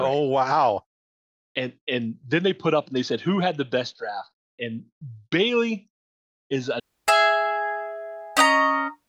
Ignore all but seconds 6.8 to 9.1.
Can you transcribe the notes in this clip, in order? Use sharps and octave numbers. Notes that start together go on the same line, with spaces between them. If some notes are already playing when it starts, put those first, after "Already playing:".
G#4 E5 G#5
C#4 D#5 G5 A#5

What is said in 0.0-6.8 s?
Right? Oh wow! And and then they put up and they said who had the best draft, and Bailey is a